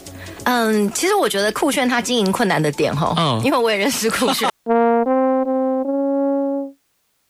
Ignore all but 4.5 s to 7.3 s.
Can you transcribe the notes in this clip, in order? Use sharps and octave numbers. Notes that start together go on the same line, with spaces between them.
A#3
C4
C4
C#4